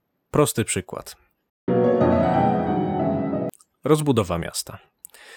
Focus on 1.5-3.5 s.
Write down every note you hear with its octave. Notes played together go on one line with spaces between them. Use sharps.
B2 F#3 A#3
C#5
F2 D3 F3 D#5
E5
F#5
B2 G#3 G5
G2 D#3 F#3 F#5
F#2 C#3 E3 G#3 E5
B2 D#5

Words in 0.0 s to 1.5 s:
prosty przykład.